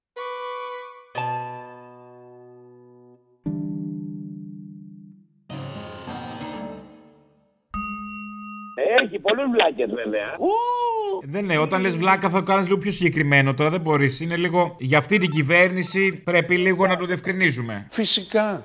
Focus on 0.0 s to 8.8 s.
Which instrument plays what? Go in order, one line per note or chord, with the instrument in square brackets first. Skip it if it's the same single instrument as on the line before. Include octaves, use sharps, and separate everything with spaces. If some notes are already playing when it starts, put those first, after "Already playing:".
[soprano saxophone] B4 [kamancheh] C#6 D6
[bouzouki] B2 A5
[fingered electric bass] D3 E3 G3 D4
[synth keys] G#2 C#3 F#3 [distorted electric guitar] C4 D#5
[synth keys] F2 G#3
[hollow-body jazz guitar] F2 G#2 B2 [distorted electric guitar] A#3 G5 [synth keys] A5
[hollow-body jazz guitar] D2 D4 D#4
[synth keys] G3 A4
[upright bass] G#3 [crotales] D#6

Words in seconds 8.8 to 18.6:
ε. Έχει πολλούς βλάκες, βέβαια. Δεν ναι, όταν λες βλάκα θα το κάνεις λίγο πιο συγκεκριμένο. Τώρα δεν μπορείς. Είναι λίγο. Για αυτή την κυβέρνηση πρέπει λίγο να το διευκρινίζουμε. Φυσικά.